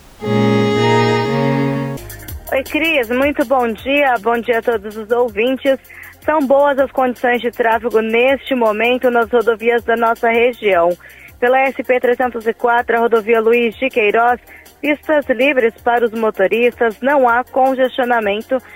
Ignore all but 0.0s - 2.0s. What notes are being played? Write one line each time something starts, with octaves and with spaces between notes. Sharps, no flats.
A#2 G#3 C#4 G#4
A#2 A#3 D#4
C#3 A#3 C#4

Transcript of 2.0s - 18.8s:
Oi, Cris. Muito bom dia. Bom dia a todos os ouvintes. São boas as condições de tráfego neste momento nas rodovias da nossa região. Pela SP-304, a rodovia Luiz de Queiroz, pistas livres para os motoristas, não há congestionamento.